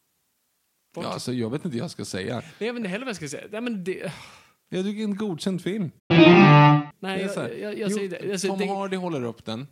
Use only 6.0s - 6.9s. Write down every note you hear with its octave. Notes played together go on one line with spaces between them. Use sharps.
E3
D#4
F3
G3
D3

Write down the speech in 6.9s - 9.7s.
Nej, är jag- här, jag- jag säger det. Alltså, Tom det- Hardy håller upp den.